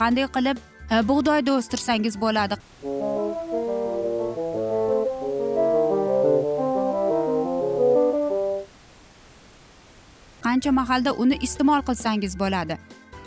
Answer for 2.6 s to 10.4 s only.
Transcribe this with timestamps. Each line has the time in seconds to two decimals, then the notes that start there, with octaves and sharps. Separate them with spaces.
2.83 C#3
3.00 G#3
3.17 E4
3.34 E4
3.51 A#3
3.68 G3
3.85 A#2
4.02 A#2
4.19 A3
4.36 E3
4.54 A2
4.70 A3
4.88 C4
5.04 C4
5.22 C#3
5.39 A#3
5.56 E4
5.73 D#3
5.90 G3
6.07 C3
6.24 D3
6.41 D3
6.58 C4
6.75 G3
6.92 E4
7.10 D#3
7.27 C4
7.44 F3
7.61 C#3
7.78 B3
7.95 D4
8.12 D4
8.29 G3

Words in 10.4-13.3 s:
Qancha mahalda uni iste'mol qilsangiz bo'ladi?